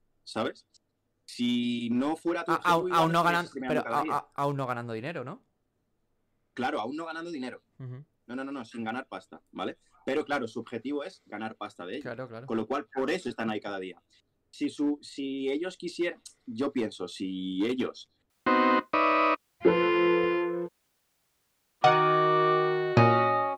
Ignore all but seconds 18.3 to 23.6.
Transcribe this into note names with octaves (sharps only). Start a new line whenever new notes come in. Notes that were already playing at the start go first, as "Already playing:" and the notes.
B3 C4 D#4 F#4 C5
D#4 B4 C#5 D5 E5 D#6
F3 F4 A4 B4
D#3 F#4 F#5 D6
A#2 C#4 D#5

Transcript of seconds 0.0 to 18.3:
¿sabes? Si no fuera tu A- objetivo, aún, no streameando pero a- aún no ganando dinero, ¿no? Claro, aún no ganando dinero. No, no, no, no, sin ganar pasta, ¿vale? Pero claro, su objetivo es ganar pasta de ello. Claro, claro. Con lo cual, por eso están ahí cada día. Si, su, si ellos quisieran, yo pienso, si ellos